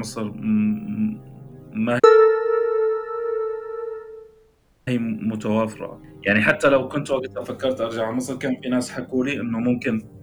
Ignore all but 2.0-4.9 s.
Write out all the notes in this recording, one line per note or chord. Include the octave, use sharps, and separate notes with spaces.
A4 A#4 E6